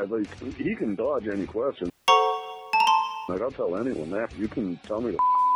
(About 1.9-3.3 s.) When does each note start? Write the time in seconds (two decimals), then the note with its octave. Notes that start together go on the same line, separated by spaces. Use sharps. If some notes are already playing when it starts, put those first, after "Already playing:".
2.08 A4 C5 F#5 A#5 C#6
2.73 A5
2.80 A#5
2.87 A5 C6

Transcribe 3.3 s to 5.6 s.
Like, I'll tell anyone that. You can tell me the